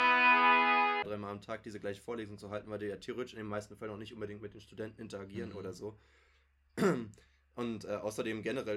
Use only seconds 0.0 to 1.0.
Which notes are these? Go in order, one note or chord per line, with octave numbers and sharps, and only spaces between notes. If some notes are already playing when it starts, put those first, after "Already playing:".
Already playing: B3 E4
G#4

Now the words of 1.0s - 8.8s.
dreimal am Tag diese gleiche Vorlesung zu halten, weil die ja theoretisch in den meisten Fällen auch nicht unbedingt mit den Studenten interagieren mhm. oder so. Und äh, außerdem generell,